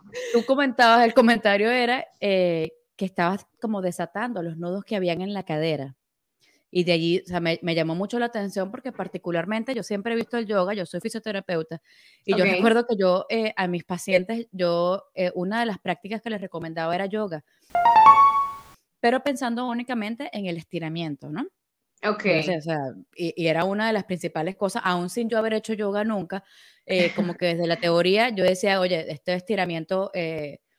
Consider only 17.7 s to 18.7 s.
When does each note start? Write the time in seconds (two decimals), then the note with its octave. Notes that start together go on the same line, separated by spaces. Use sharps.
17.75 F5
17.85 A#5
17.96 A5
18.06 C#6